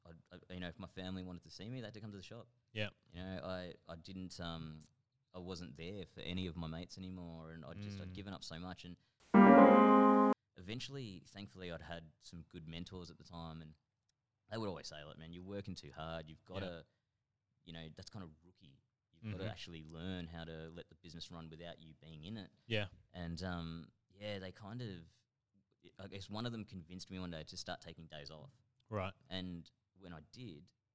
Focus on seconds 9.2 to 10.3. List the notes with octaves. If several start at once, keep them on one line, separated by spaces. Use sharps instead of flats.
G3 A#3
A#3 C#4
G#3 C4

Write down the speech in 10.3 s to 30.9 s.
eventually, thankfully, I'd had some good mentors at the time, and they would always say, like, man, you're working too hard. You've got to, you know, that's kind of rookie. You've got Mhm. to actually learn how to let the business run without you being in it. Yeah. And um, yeah, they kind of, I guess one of them convinced me one day to start taking days off. Right. And when I did,